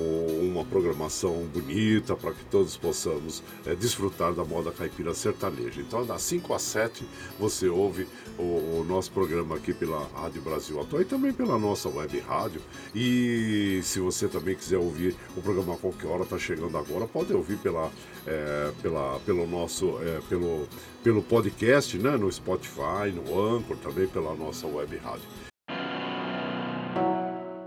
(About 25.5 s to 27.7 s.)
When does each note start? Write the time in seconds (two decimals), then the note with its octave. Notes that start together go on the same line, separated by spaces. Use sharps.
25.70 F#2 B2 F4
26.96 F#3 E4